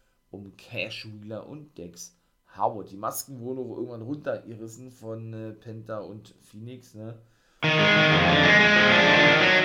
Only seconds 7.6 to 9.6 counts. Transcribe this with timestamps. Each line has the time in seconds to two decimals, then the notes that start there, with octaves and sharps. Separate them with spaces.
7.64 D#3
7.79 G#3
7.96 D#3
8.12 F2
8.28 D3
8.43 G#3
8.60 G#3
8.76 F3
8.92 D4
9.08 D#3
9.23 D#3
9.40 F#3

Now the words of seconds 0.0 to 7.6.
um Cash Wheeler und Dex Howard. Die Masken wurden auch irgendwann runtergerissen von äh, Penta und Phoenix, ne?